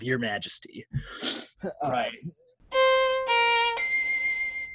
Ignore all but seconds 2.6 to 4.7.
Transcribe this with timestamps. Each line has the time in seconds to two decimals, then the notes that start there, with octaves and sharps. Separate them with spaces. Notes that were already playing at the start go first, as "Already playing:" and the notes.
2.73 C5
3.28 A#4
3.79 C7